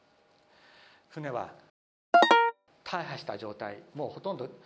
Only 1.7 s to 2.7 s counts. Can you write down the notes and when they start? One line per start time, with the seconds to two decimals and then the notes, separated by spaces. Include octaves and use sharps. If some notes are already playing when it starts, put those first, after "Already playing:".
2.14 F5
2.22 A#5
2.31 A#4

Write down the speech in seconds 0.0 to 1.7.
船は